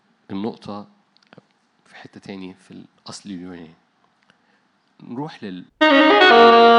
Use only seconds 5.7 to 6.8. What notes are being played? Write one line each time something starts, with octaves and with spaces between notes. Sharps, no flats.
D#4
C#4
D#4
G#4
F#4
A#3
A#3